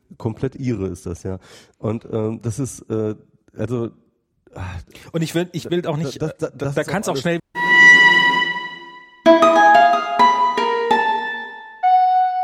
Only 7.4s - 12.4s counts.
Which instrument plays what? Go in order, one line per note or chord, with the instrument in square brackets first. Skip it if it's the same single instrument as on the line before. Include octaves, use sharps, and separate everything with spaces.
[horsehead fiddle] B5
[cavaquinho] E4
D#6
G#5
F5
D#6
B5
A#4
A5
[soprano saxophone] F#5